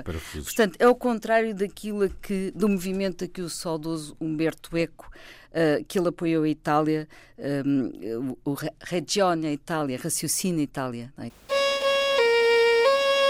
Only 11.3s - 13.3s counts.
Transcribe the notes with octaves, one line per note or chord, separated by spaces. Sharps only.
C#5
C#5
A#4
C#5